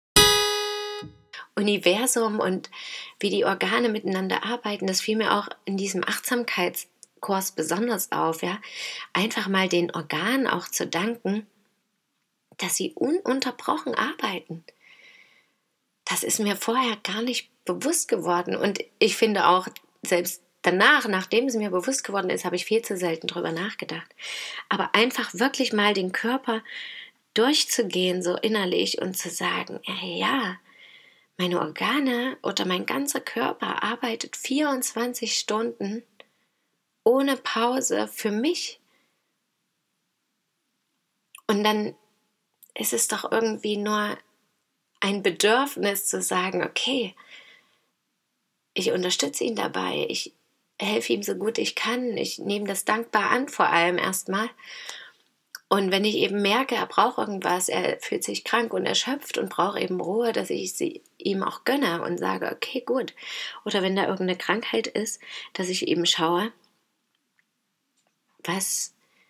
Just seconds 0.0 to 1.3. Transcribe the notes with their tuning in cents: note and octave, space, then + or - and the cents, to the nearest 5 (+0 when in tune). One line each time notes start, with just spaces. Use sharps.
G#4 +0 B4 +20 B5 -15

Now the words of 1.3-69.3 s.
Universum und wie die Organe miteinander arbeiten, das fiel mir auch in diesem Achtsamkeitskurs besonders auf, ja. Einfach mal den Organen auch zu danken, dass sie ununterbrochen arbeiten. Das ist mir vorher gar nicht bewusst geworden. Und ich finde auch, selbst danach, nachdem es mir bewusst geworden ist, habe ich viel zu selten drüber nachgedacht. Aber einfach wirklich mal den Körper durchzugehen, so innerlich und zu sagen, ja, meine Organe oder mein ganzer Körper arbeitet 24 Stunden ohne Pause für mich. Und dann ist es doch irgendwie nur ein Bedürfnis zu sagen, okay, ich unterstütze ihn dabei, ich helfe ihm so gut ich kann, ich nehme das dankbar an, vor allem erstmal. Und wenn ich eben merke, er braucht irgendwas, er fühlt sich krank und erschöpft und braucht eben Ruhe, dass ich sie ihm auch gönne und sage, okay, gut. Oder wenn da irgendeine Krankheit ist, dass ich eben schaue, was